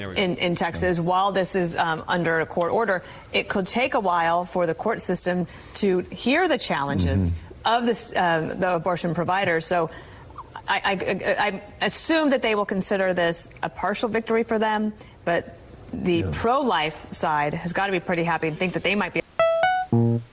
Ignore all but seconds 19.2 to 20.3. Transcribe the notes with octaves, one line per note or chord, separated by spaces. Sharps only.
E5
F#5
A#2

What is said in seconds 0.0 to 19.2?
There we go. in, in Texas, while this is um, under a court order, it could take a while for the court system to hear the challenges of this, um, the abortion provider. So I, I, I assume that they will consider this a partial victory for them, but the pro-life side has got to be pretty happy and think that they might be